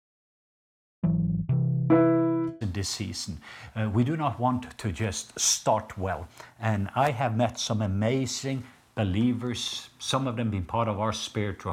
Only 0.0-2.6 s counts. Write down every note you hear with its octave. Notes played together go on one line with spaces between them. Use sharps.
G#1 E3 F#3
C3 E3
E4 B4 E5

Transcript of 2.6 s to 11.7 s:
in this season. Uh, we do not want to just start well. And I have met some amazing believers, some of them being part of our spiritual